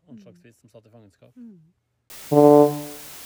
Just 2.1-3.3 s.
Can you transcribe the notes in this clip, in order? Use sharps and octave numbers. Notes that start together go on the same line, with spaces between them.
D3